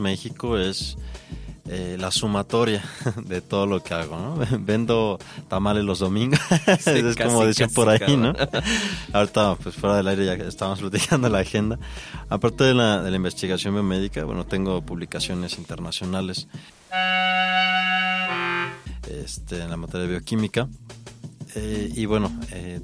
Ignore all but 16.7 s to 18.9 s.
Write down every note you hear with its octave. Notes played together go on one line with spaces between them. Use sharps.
F#3 C#5 F#5
C3 F3 F4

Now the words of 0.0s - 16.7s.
México es eh, la sumatoria de todo lo que hago, ¿no? Vendo tamales los domingos, Sí, es casi, como dicen por ahí, cabrón. ¿no? Ahorita, pues fuera del aire ya estábamos platicando la agenda. Aparte de la, de la investigación biomédica, bueno, tengo publicaciones internacionales